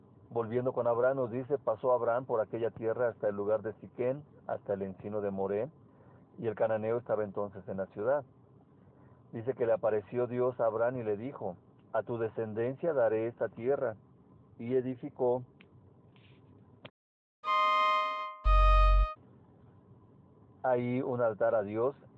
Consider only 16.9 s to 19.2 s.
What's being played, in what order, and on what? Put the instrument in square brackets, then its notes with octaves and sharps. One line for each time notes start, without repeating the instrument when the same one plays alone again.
[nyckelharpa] D#5 C6
[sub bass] F#1 [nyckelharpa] D#5